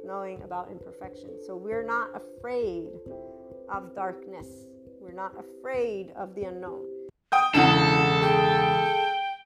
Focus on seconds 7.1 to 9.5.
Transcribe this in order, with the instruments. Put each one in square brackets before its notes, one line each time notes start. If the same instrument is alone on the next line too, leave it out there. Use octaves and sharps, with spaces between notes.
[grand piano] G5 D#6 G6
[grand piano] E1 C#3 F#5 [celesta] D4 E4 [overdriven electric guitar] A4 [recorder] A5
[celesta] G#4 [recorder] G5